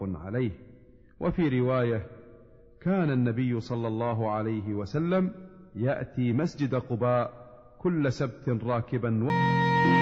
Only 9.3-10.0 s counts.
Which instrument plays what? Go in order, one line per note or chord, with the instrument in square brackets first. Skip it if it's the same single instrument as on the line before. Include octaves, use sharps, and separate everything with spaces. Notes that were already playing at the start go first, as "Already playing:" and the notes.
Already playing: [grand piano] F1 F2 F3 C4 [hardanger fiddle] A#4
[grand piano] F1
F3 C4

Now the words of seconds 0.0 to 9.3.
عليه. وفي رواية كان النبي صلى الله عليه وسلم يأتي مسجد قباء كل سبت راكبا